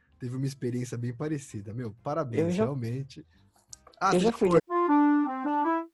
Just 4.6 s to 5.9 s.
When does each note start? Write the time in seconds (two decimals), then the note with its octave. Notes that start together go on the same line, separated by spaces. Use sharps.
4.70 F4
4.89 D4
5.26 C4
5.45 D4
5.64 E4